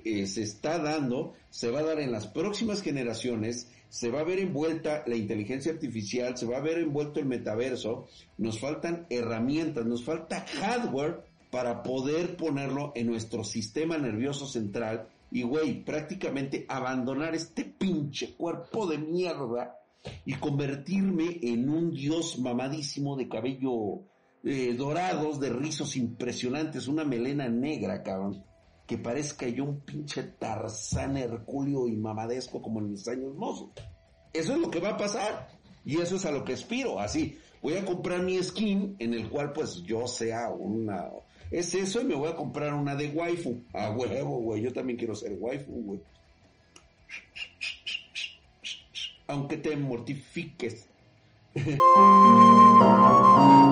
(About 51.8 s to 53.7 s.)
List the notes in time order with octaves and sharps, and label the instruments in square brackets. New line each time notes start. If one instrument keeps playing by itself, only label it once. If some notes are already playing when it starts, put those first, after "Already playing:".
Already playing: [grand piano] F4 C5 [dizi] C6
[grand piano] G3
A#2
G#3
[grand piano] C2 [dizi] A#5
[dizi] C6
[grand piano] C2 [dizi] C#6
[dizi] C6
[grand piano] C#3 [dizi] A#5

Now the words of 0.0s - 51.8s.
eh, se está dando, se va a dar en las próximas generaciones, se va a ver envuelta la inteligencia artificial, se va a ver envuelto el metaverso, nos faltan herramientas, nos falta hardware para poder ponerlo en nuestro sistema nervioso central y, güey, prácticamente abandonar este pinche cuerpo de mierda y convertirme en un dios mamadísimo de cabello eh, dorados, de rizos impresionantes, una melena negra, cabrón, que parezca yo un pinche Tarzán Herculio y mamadesco como en mis años mozos. Eso es lo que va a pasar. Y eso es a lo que aspiro, así. Voy a comprar mi skin en el cual pues yo sea una es eso y me voy a comprar una de waifu. A huevo, güey. Yo también quiero ser waifu, güey. Aunque te mortifiques.